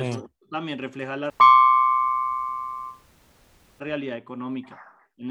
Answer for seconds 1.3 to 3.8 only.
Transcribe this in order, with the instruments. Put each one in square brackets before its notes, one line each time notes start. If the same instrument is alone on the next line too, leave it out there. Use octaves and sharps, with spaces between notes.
[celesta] C6 D6 C#7